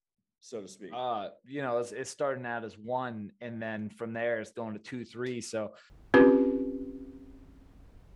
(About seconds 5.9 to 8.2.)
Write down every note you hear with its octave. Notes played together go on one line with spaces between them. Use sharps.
C4 C#4 F4 G4 B4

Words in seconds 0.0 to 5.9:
so to speak? Uh you know it's, it's starting out as one and then from there it's going to two three. So